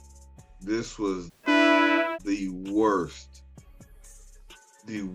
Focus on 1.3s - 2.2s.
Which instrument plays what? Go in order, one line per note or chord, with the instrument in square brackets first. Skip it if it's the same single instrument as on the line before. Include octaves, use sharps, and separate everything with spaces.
[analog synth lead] D4 [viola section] E4 [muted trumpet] B4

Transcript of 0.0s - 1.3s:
this was